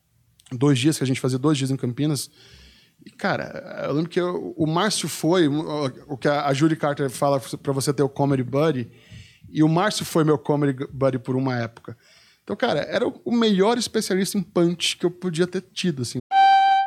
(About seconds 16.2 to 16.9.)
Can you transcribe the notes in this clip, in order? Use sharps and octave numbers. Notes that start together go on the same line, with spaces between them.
G5